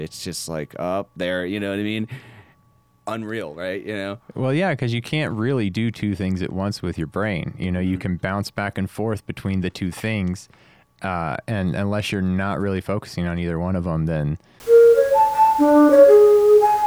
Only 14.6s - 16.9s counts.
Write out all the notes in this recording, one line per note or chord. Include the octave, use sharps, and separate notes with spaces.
A#4
C#5
A5
A5
D4
C#5
G#4
G#5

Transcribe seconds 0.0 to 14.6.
It's just like up there. You know what I mean? Unreal, right? You know. Well, yeah, because you can't really do two things at once with your brain. You know, you can bounce back and forth between the two things, uh, and unless you're not really focusing on either one of them, then